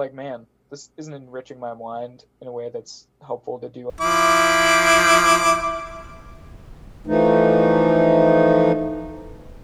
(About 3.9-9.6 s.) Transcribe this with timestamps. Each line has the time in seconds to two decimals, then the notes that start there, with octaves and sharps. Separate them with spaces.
4.01 F3 E4 D6
7.07 E3 F3 A3 D#4